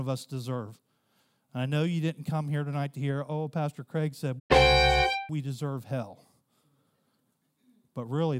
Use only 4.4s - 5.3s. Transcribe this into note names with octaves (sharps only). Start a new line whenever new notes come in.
C2 C#3 F#4 A4 C5 G5 G#5